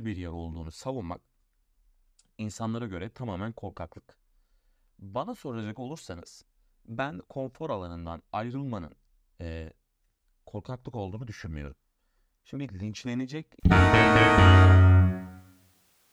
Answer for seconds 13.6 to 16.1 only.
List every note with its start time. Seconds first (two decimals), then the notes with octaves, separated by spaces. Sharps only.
13.65 F2
13.70 F#2 A3 D#4 A#4 D#5 F#5
13.93 A2
14.15 A2
14.38 F#2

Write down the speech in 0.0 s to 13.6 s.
bir yer olduğunu savunmak insanlara göre tamamen korkaklık. Bana soracak olursanız ben konfor alanından ayrılmanın e, korkaklık olduğunu düşünmüyorum. Şimdi linçlenecek,